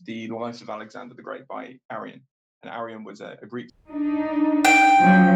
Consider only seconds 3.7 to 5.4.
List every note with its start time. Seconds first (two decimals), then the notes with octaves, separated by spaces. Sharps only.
3.90 D4 D#4
4.65 G5
5.00 F3 F#3 C#4